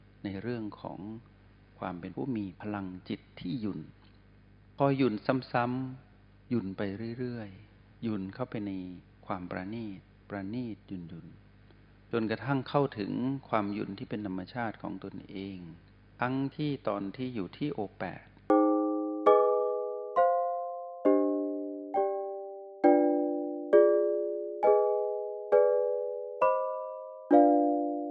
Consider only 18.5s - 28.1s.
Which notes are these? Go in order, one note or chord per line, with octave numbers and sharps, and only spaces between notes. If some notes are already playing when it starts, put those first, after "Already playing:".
Already playing: D#4 G#4 C5 G5 D6
G#4 B4 D#5 G#5 D6
C5 F5 C6
D4 G4 C5 D#5
G4 D5 G5
D4 F4 B4 D5 G5
F4 G#4 D5
G#4 B4 D#5 G#5
G#4 B4 D5 G#5
C5 D#5 B5 D6
D4 F4 B4 D5 F5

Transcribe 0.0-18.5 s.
ในเรื่องของความเป็นผู้มีพลังจิตที่หยุ่นพอหยุ่นซ้ำๆหยุ่นไปเรื่อยๆหยุ่นเข้าไปในความประณีตประณีตหยุ่นยุ่นจนกระทั่งเข้าถึงความหยุ่นที่เป็นธรรมชาติของตนเองทั้งที่ตอนที่อยู่ที่โอแปด